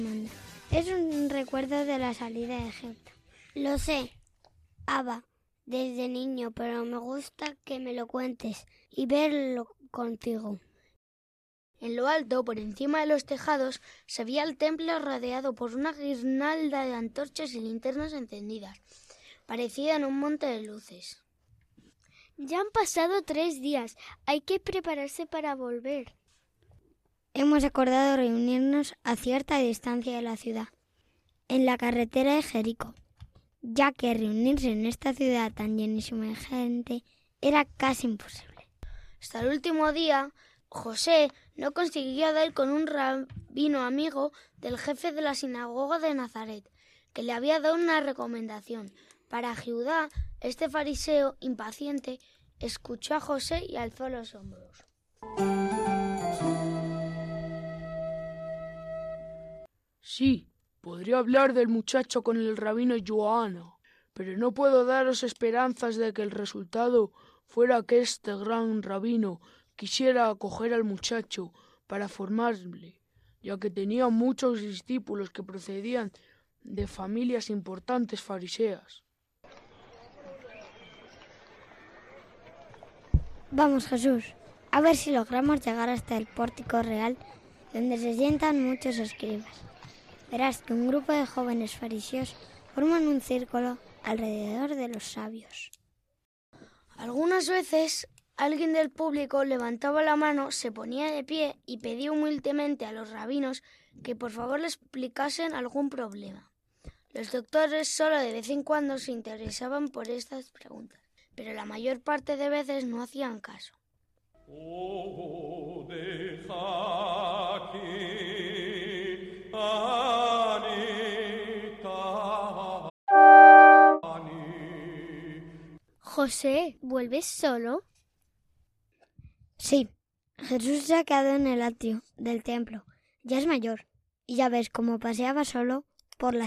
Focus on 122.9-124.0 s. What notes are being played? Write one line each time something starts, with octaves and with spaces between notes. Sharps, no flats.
D#4 G4 D5 G5